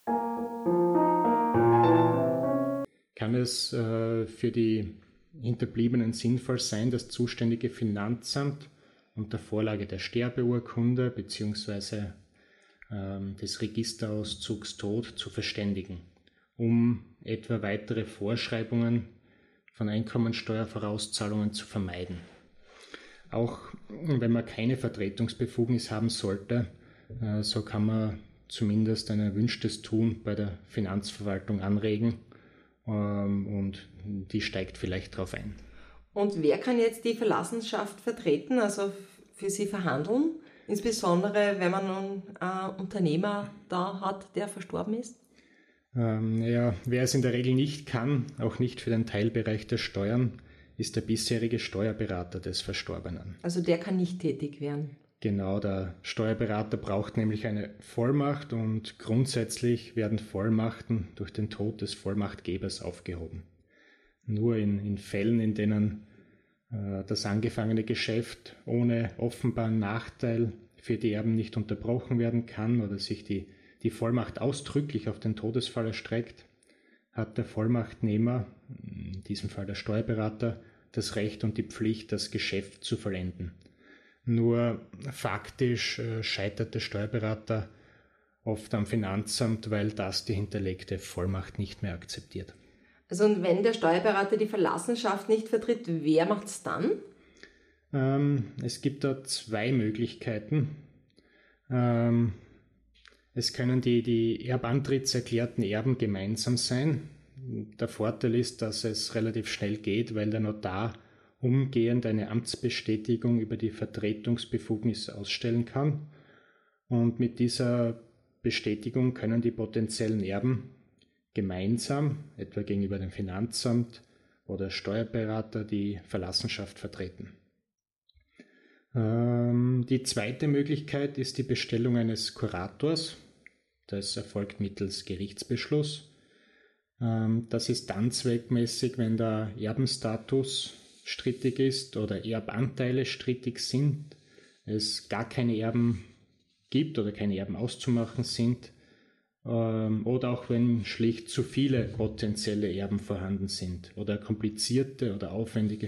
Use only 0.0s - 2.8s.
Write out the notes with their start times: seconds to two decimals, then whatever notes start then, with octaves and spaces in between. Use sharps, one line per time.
0.07 A#3 G#5
0.37 A#3
0.66 F3
0.95 D#4
1.24 A#3
1.54 A#2
1.72 G#5
1.83 E3 A5
2.13 C3
2.43 C#4